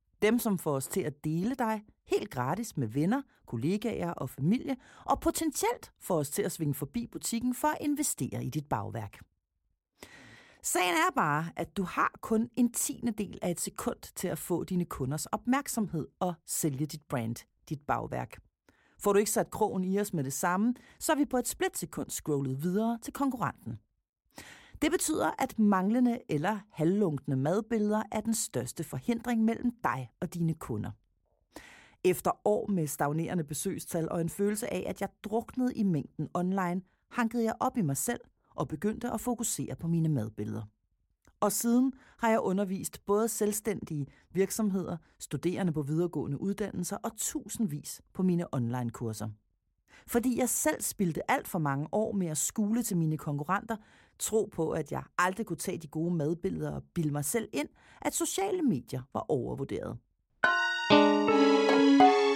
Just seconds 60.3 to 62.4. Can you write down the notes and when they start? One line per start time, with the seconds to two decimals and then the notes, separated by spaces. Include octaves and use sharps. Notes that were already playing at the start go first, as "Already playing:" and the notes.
60.44 F4 A#5 F#6
60.90 G#3 D4
61.28 C#4 A4 G#5 B5
61.69 A#4 C#5
62.00 G#4 F#5 A5 C#6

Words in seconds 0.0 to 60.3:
Dem, som får os til at dele dig helt gratis med venner, kollegaer og familie, og potentielt får os til at svinge forbi butikken for at investere i dit bagværk. Sagen er bare, at du har kun en tiende del af et sekund til at få dine kunders opmærksomhed og sælge dit brand, dit bagværk. Får du ikke sat krogen i os med det samme, så er vi på et splitsekund scrollet videre til konkurrenten. Det betyder, at manglende eller halvlunkne madbilleder er den største forhindring mellem dig og dine kunder. Efter år med stagnerende besøgstal og en følelse af, at jeg druknede i mængden online, hankede jeg op i mig selv og begyndte at fokusere på mine madbilleder. Og siden har jeg undervist både selvstændige virksomheder, studerende på videregående uddannelser og tusindvis på mine online-kurser. Fordi jeg selv spildte alt for mange år med at skule til mine konkurrenter, tro på, at jeg aldrig kunne tage de gode madbilleder og bilde mig selv ind, at sociale medier var overvurderet.